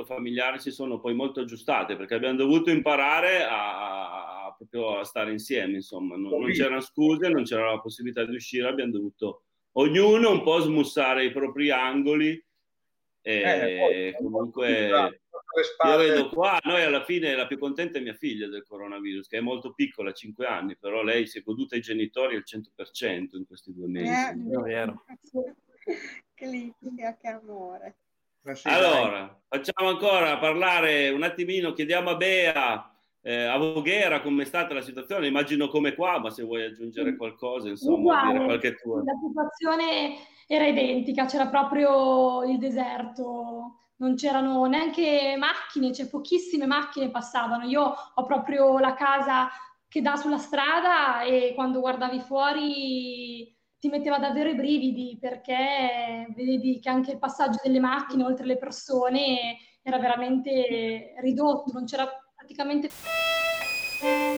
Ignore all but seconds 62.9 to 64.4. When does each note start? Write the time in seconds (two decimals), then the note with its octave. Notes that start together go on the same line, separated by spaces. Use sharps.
63.05 E5
63.64 D#7
64.02 D4 C5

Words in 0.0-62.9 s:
familiare, si sono poi molto aggiustate perché abbiamo dovuto imparare a, a proprio a stare insieme, insomma, non, non c'erano scuse, non c'era la possibilità di uscire, abbiamo dovuto ognuno un po' smussare i propri angoli e eh, poi, comunque io vedo qua, noi alla fine la più contenta è mia figlia del coronavirus, che è molto piccola, 5 anni, però lei si è goduta i genitori al 100% in questi due mesi. Eh, è vero. Che litica, che amore. Allora, facciamo ancora parlare un attimino, chiediamo a Bea, eh, a Voghera come è stata la situazione, immagino come qua, ma se vuoi aggiungere qualcosa, insomma, Uguale, dire qualche tua. La situazione era identica, c'era proprio il deserto, non c'erano neanche macchine, cioè pochissime macchine passavano. Io ho proprio la casa che dà sulla strada e quando guardavi fuori ti metteva davvero i brividi perché vedi che anche il passaggio delle macchine oltre le persone era veramente ridotto, non c'era praticamente